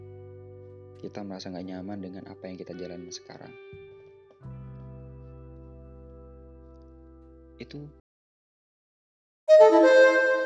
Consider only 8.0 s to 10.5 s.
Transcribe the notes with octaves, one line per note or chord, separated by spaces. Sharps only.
D#5
A4
E4
C5